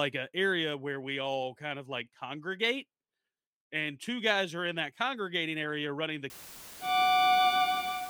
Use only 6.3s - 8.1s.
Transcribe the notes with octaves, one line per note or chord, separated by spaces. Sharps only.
F#5 D6